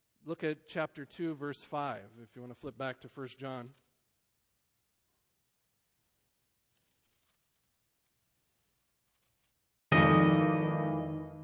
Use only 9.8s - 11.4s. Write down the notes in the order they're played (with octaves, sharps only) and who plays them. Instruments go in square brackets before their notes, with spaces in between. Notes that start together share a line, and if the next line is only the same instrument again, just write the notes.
[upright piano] G#1 F2 [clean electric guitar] D#3 E3 D#5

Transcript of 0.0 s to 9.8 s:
look at chapter 2, verse 5, if you want to flip back to 1 John.